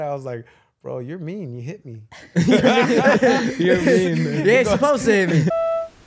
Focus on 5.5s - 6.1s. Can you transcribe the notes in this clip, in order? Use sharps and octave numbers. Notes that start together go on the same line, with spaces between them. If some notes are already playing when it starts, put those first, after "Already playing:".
Already playing: E5